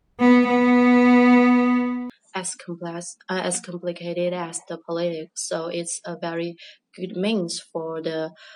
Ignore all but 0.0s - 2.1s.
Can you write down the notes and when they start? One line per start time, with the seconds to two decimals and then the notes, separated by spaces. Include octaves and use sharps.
0.20 B3
0.48 B3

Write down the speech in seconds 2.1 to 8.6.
as complex uh, as complicated as the politics. So it's a very good means for the